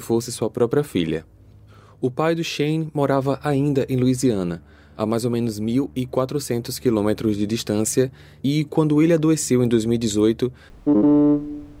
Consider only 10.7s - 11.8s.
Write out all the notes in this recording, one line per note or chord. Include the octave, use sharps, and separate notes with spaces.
D3
G#2
D3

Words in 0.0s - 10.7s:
fosse sua própria filha. O pai do Shane morava ainda em Louisiana, a mais ou menos 1.400 quilômetros de distância, e quando ele adoeceu em 2018,